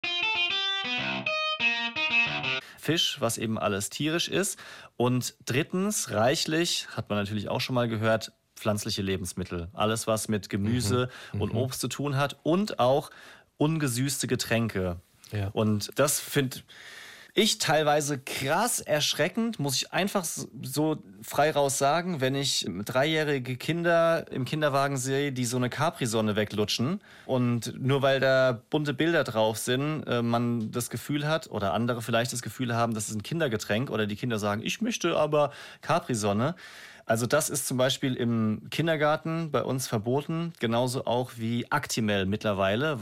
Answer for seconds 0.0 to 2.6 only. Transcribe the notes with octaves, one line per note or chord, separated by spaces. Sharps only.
F4
A4
F4
G4
B3
C2
D#5
A#3
D#4
A#3
D2
C3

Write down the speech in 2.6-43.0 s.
Fisch, was eben alles tierisch ist. Und drittens, reichlich, hat man natürlich auch schon mal gehört, pflanzliche Lebensmittel. Alles, was mit Gemüse mhm. und Obst zu tun hat und auch ungesüßte Getränke. Ja. Und das finde ich teilweise krass erschreckend, muss ich einfach so frei raus sagen, wenn ich dreijährige Kinder im Kinderwagen sehe, die so eine Capri-Sonne weglutschen und nur weil da bunte Bilder drauf sind, äh, man das Gefühl hat oder andere vielleicht das Gefühl haben, das ist ein Kindergetränk oder die Kinder sagen, ich möchte aber Capri-Sonne. Also das ist zum Beispiel im Kindergarten bei uns verboten, genauso auch wie Actimel mittlerweile,